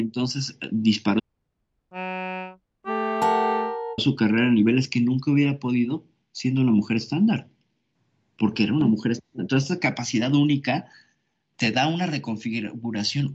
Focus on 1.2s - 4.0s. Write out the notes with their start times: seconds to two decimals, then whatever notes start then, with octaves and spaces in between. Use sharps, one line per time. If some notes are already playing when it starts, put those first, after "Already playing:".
1.94 F#3
2.86 A3 G4
3.22 A#4 F#5 A5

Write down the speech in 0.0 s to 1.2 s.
entonces eh, disparó